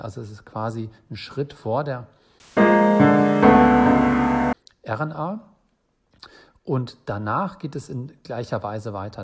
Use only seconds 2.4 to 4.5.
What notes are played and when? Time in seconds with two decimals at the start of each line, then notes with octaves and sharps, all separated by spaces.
2.57 F3 G#3 A#3
3.00 D3
3.42 C#2 A3 B3
3.85 C#2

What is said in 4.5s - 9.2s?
RNA. Und danach geht es in gleicher Weise weiter.